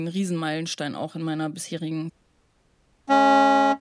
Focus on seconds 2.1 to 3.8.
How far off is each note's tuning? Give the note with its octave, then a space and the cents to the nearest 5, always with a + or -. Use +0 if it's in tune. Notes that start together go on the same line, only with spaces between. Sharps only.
G#3 +35 C#4 -5